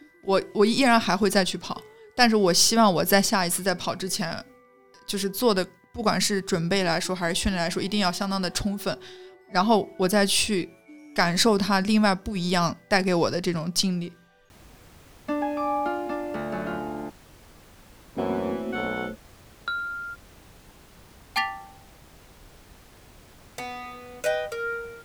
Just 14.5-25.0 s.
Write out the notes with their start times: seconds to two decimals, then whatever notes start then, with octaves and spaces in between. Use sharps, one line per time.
15.28 D4
15.42 G#5
15.57 D6
15.86 F4
16.09 D4
16.34 D2
16.52 F#2
16.67 F4
18.17 F#2 E3 A3 A#3 C4 F#4 C5 C#5
18.73 B1 F#3 A4 F#5
19.68 F6
21.36 G5 A5 D6 A6 B6 F7
23.58 B3
24.24 B4 D#5 G5
24.52 A#4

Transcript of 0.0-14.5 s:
我我依然还会再去跑，但是我希望我在下一次在跑之前，就是做的。不管是准备来说还是训练来说，一定要相当的充分，然后我再去感受它另外不一样带给我的这种经历。